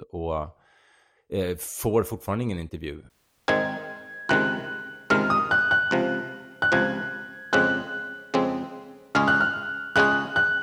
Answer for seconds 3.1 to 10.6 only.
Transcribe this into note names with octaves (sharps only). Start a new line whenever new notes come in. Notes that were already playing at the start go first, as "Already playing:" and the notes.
G#2 D#3 G#3 C4 G#6
C#2 C3 D#3 G#3 F#6
C#2 C3 D#3 G#3 F6
D#6
F#6
F#6
C#2 C3 F3
F#6
C#2 C3 F3 G#6
F2 C#3 G#3 C4 F#6
F2 C#3 G#3 C4
C#2 C#3 G#3 C#4 G#4 F6
F#6
F6
C#2 C#3 G#3 C#4 G#4 F#6
F#6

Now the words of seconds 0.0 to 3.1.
Och eh, får fortfarande ingen intervju.